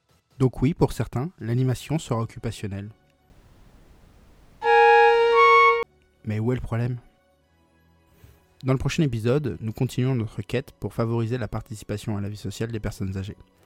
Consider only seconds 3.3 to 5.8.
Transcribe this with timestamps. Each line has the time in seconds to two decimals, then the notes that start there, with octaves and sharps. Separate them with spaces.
4.64 A#4 G#5
5.35 C#6